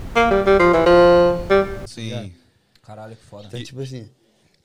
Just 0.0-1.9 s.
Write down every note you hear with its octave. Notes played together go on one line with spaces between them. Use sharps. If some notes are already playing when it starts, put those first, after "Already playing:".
A#3
G3
G3
F3
E3
F3
G3